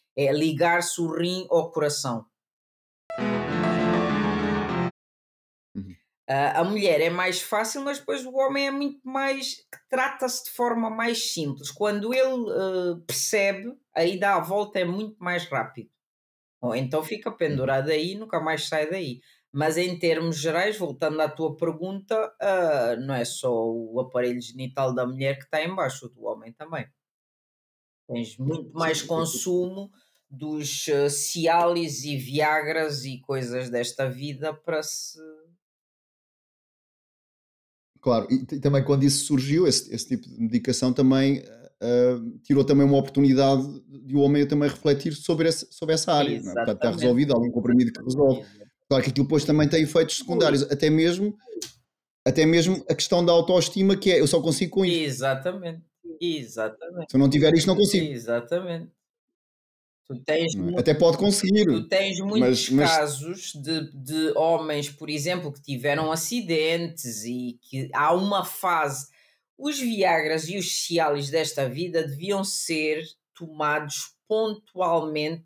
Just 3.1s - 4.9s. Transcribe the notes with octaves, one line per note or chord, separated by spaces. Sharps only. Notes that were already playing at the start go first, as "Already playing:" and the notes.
Already playing: E5
B2 G#3 B3
E2
D3 F3 A3
E2 E5
D3 F3 A3
E2 D5
D3 G#3
E2
D3 G#3
D2
C3 F3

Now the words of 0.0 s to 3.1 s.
é, é ligar-se o rim ao coração.